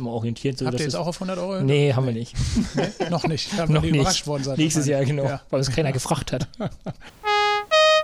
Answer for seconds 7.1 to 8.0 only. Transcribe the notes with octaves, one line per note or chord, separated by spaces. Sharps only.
G#4
D#5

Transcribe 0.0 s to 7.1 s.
immer orientiert. So, Habt ihr jetzt auch auf 100 Euro? Nee, haben wir nicht. nee? Noch nicht. Haben Noch nicht. überrascht worden sein. Nächstes Jahr, genau, ja. weil es keiner gefragt hat.